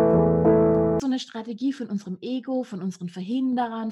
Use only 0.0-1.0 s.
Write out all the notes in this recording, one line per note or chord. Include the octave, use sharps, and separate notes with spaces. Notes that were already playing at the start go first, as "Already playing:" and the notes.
Already playing: E2 E3 A3 E4
E2
A3 E4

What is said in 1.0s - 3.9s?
so eine Strategie von unserem Ego, von unseren Verhinderern,